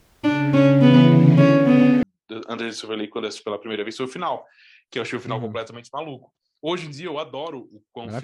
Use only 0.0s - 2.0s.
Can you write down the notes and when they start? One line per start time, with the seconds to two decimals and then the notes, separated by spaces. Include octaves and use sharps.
0.24 C#3 D4
0.53 C#3 C#4
0.81 C#3 E3 B3
1.10 D3
1.38 C#4
1.66 C#3 B3